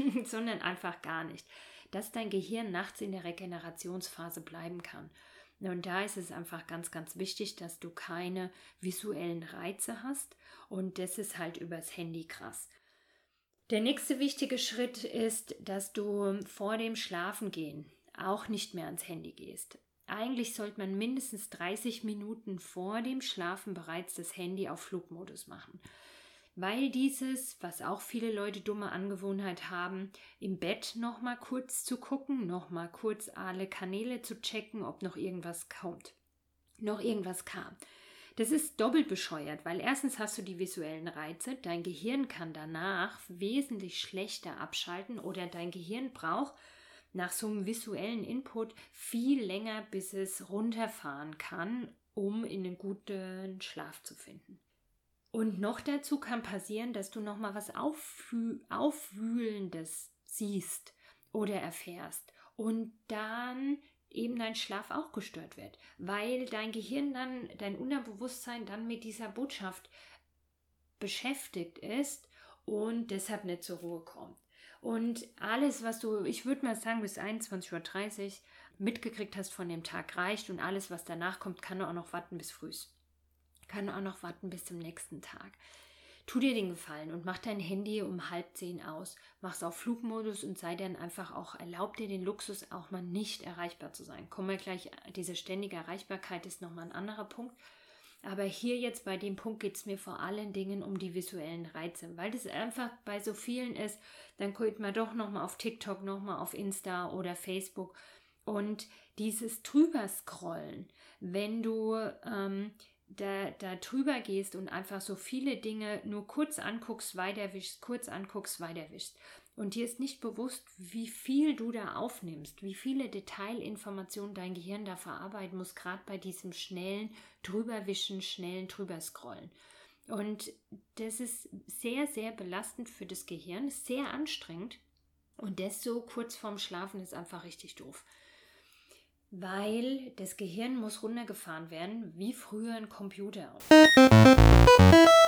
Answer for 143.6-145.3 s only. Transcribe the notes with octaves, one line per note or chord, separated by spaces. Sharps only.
D#4
A#6
C4
A2
C4
A1
A#1
B4
F#2
E4
E5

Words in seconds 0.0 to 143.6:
sondern einfach gar nicht. Dass dein Gehirn nachts in der Regenerationsphase bleiben kann. Und da ist es einfach ganz, ganz wichtig, dass du keine visuellen Reize hast. Und das ist halt übers Handy krass. Der nächste wichtige Schritt ist, dass du vor dem Schlafengehen auch nicht mehr ans Handy gehst. Eigentlich sollte man mindestens 30 Minuten vor dem Schlafen bereits das Handy auf Flugmodus machen. Weil dieses, was auch viele Leute dumme Angewohnheit haben, im Bett nochmal kurz zu gucken, nochmal kurz alle Kanäle zu checken, ob noch irgendwas kommt. Noch irgendwas kam. Das ist doppelt bescheuert, weil erstens hast du die visuellen Reize, dein Gehirn kann danach wesentlich schlechter abschalten oder dein Gehirn braucht nach so einem visuellen Input viel länger, bis es runterfahren kann, um in einen guten Schlaf zu finden. Und noch dazu kann passieren, dass du noch mal was Aufwü Aufwühlendes siehst oder erfährst und dann eben dein Schlaf auch gestört wird, weil dein Gehirn dann, dein Unterbewusstsein dann mit dieser Botschaft beschäftigt ist und deshalb nicht zur Ruhe kommt. Und alles, was du, ich würde mal sagen, bis 21.30 Uhr mitgekriegt hast von dem Tag reicht und alles, was danach kommt, kann auch noch warten bis früh. Kann auch noch warten bis zum nächsten Tag. Tu dir den Gefallen und mach dein Handy um halb zehn aus. Mach's auf Flugmodus und sei dann einfach auch, erlaub dir den Luxus, auch mal nicht erreichbar zu sein. Kommen wir gleich, diese ständige Erreichbarkeit ist nochmal ein anderer Punkt. Aber hier jetzt bei dem Punkt geht es mir vor allen Dingen um die visuellen Reize, weil das einfach bei so vielen ist, dann guckt man doch nochmal auf TikTok, nochmal auf Insta oder Facebook und dieses drüber scrollen, wenn du ähm, da, da drüber gehst und einfach so viele Dinge nur kurz anguckst, weiterwischst, kurz anguckst, weiterwischst. Und dir ist nicht bewusst, wie viel du da aufnimmst, wie viele Detailinformationen dein Gehirn da verarbeiten muss, gerade bei diesem schnellen drüberwischen, schnellen drüberscrollen. Und das ist sehr, sehr belastend für das Gehirn, sehr anstrengend. Und das so kurz vorm Schlafen ist einfach richtig doof weil das Gehirn muss runtergefahren werden, wie früher ein Computer.